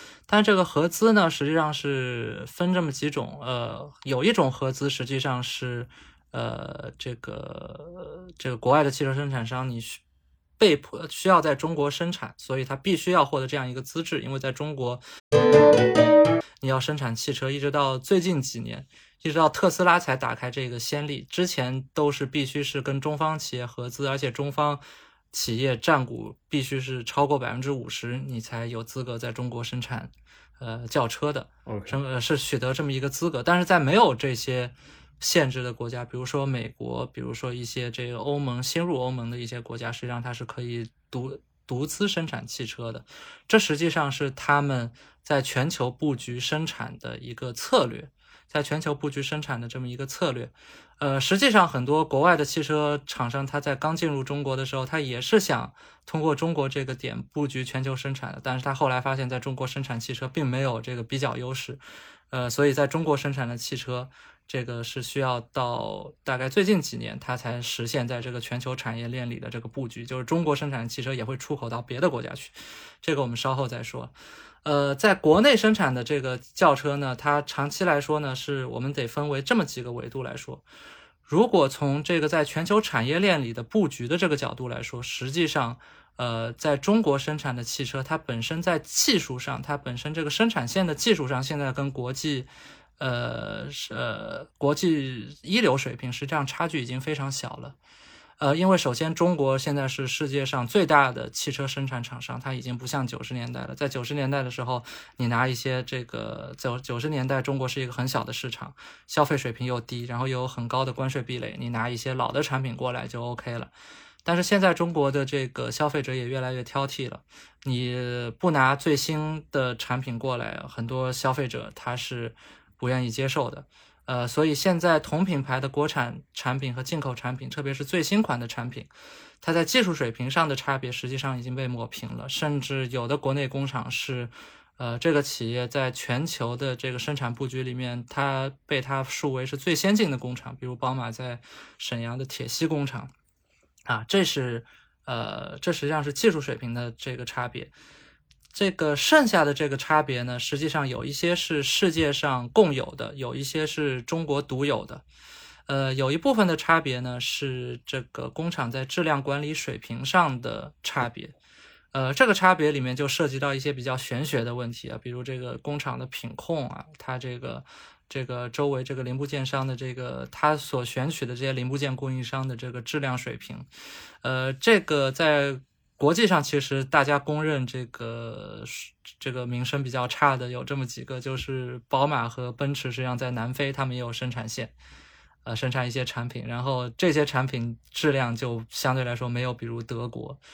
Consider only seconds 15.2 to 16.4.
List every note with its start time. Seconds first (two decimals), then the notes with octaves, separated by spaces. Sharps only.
15.32 D3 B3
15.52 F#2 D3 D4
15.73 F#4 B4
15.95 D#4 D5
16.25 E3